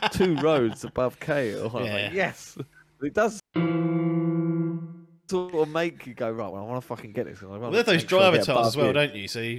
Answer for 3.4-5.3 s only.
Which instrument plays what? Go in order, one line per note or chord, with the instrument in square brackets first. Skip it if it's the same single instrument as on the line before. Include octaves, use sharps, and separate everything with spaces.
[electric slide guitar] E3 F3